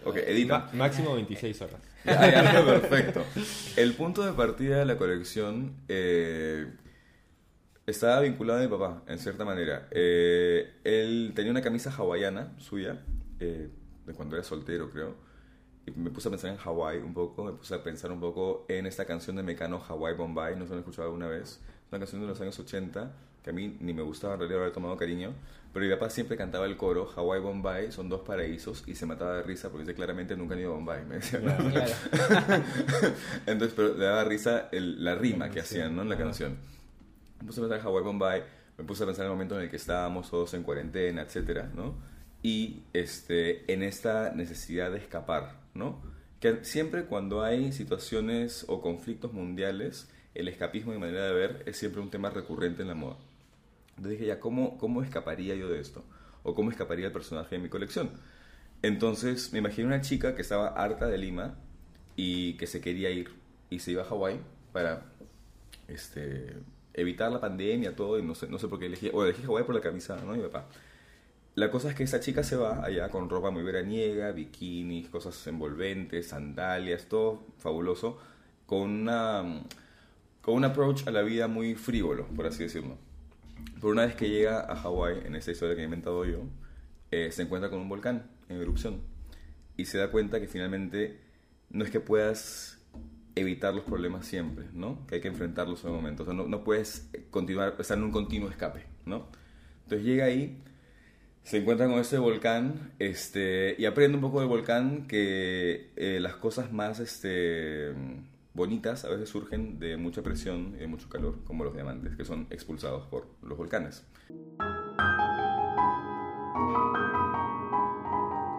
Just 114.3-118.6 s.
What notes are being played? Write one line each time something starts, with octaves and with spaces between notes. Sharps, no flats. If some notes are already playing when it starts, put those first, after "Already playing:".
Already playing: E3 A#3 D#4
E6 G#6
D#6 G6
G#5
G5
G#5
G#5 B5
B2 A#3 D#4 A#5 C#6
B5 D#6
D#6 G6
B5 D#6
A#5 C#6
G#5 B5
A#5
G#5 B5
G5 A#5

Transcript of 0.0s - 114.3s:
ok, edita. Máximo 26 horas. Ya, ya, perfecto. El punto de partida de la colección eh, estaba vinculado a mi papá, en cierta manera. Eh, él tenía una camisa hawaiana suya, eh, de cuando era soltero, creo. Y me puse a pensar en Hawái un poco, me puse a pensar un poco en esta canción de Mecano, Hawaii Bombay, no si lo han escuchado alguna vez. Es una canción de los años 80, que a mí ni me gustaba en realidad haber tomado cariño, pero mi papá siempre cantaba el coro, Hawaii Bombay son dos paraísos, y se mataba de risa porque dice claramente nunca han ido a Bombay, me decía. ¿no? Claro. Entonces, pero le daba risa el- la rima que hacían, ¿no? En la canción. Me puse a pensar en Hawaii Bombay, me puse a pensar en el momento en el que estábamos todos en cuarentena, etcétera, ¿no? Y este, en esta necesidad de escapar, Que siempre cuando hay situaciones o conflictos mundiales, el escapismo y manera de ver es siempre un tema recurrente en la moda. Entonces dije, ya, ¿cómo, ¿cómo escaparía yo de esto? ¿O cómo escaparía el personaje de mi colección? Entonces me imaginé una chica que estaba harta de Lima y que se quería ir y se iba a Hawái para este, evitar la pandemia, todo, y no sé, no sé por qué elegí, o elegí Hawái por la camisa, ¿no? Mi papá. La cosa es que esa chica se va allá con ropa muy veraniega, bikinis, cosas envolventes, sandalias, todo fabuloso, con una con un approach a la vida muy frívolo, por así decirlo. Pero una vez que llega a Hawái, en esa historia que he inventado yo, eh, se encuentra con un volcán en erupción y se da cuenta que finalmente no es que puedas evitar los problemas siempre, ¿no? Que hay que enfrentarlos en un momento. O sea, no, no puedes continuar, estar en un continuo escape, ¿no? Entonces llega ahí, se encuentra con ese volcán este, y aprende un poco del volcán que eh, las cosas más este, bonitas a veces surgen de mucha presión y de mucho calor, como los diamantes, que son expulsados por los volcanes.